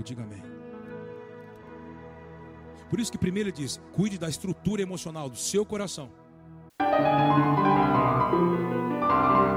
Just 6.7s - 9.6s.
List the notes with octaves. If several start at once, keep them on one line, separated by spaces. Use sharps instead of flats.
D4 G5
D#5
D3
G#5
D3 G#5
C6
D3
C6
G3 B5
G5
G#5
C2
B5
B2 C6
D6
B2
B5
F3
B3
B3
D4
D6
C2 C6
D6
G3
C6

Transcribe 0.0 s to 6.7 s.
Diga amém. Por isso que primeiro ele diz: cuide da estrutura emocional do seu coração.